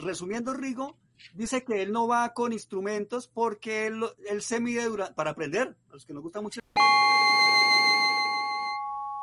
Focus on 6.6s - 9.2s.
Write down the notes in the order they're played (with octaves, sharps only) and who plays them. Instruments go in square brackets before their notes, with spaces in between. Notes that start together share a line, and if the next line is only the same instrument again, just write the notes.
[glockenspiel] G#5 C#6 [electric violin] C7